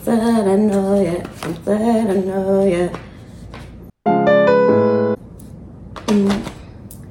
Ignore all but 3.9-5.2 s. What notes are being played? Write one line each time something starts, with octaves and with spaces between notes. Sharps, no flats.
C#3 F3 G#3 F5
D5
B4
A2 G#3